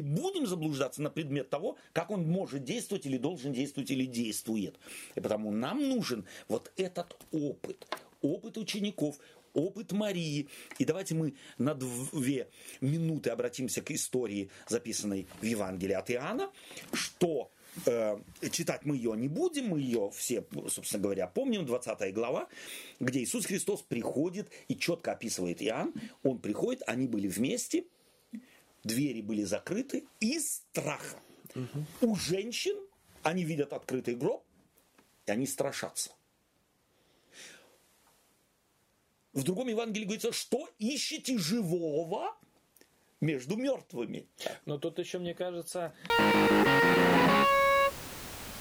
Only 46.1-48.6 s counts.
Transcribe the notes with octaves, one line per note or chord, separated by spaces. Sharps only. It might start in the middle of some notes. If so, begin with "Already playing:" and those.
Already playing: A#4
G#2
G#2
G#2
C#3 A#4
F2
F2
C#3 B4
G#3 C#5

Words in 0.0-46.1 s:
будем заблуждаться на предмет того, как он может действовать или должен действовать или действует. И потому нам нужен вот этот опыт, опыт учеников, опыт Марии. И давайте мы на две минуты обратимся к истории, записанной в Евангелии от Иоанна, что читать мы ее не будем, мы ее все, собственно говоря, помним, 20 глава, где Иисус Христос приходит и четко описывает Иоанн, он приходит, они были вместе, двери были закрыты из страха. Угу. У женщин они видят открытый гроб, и они страшатся. В другом Евангелии говорится, что ищете живого между мертвыми. Но тут еще, мне кажется,